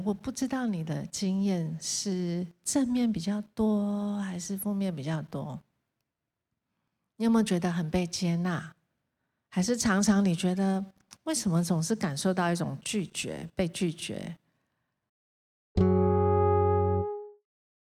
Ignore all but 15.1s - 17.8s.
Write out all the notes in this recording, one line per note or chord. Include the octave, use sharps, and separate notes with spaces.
F#2 F#3 G#4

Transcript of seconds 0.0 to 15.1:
我不知道你的经验是正面比较多，还是负面比较多。你有没有觉得很被接纳？还是常常你觉得为什么总是感受到一种拒绝、被拒绝？